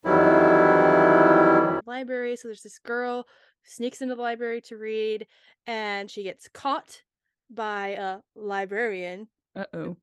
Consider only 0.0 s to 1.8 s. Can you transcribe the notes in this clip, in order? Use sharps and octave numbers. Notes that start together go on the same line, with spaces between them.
F2 D#3 E3 F#3 G3 E4